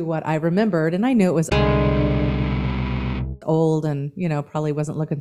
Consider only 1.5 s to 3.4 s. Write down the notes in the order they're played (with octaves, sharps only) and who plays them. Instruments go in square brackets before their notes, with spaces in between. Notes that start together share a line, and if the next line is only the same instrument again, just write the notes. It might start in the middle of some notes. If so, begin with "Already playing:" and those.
[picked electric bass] C2 [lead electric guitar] B2 G3 [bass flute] D3 [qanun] G#3